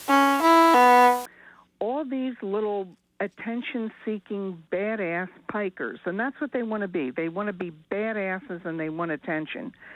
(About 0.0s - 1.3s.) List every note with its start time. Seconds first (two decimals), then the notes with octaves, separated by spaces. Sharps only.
0.08 C#4
0.42 E4
0.74 B3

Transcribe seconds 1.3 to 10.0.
All these little attention-seeking badass pikers, and that's what they want to be. They want to be badasses, and they want attention.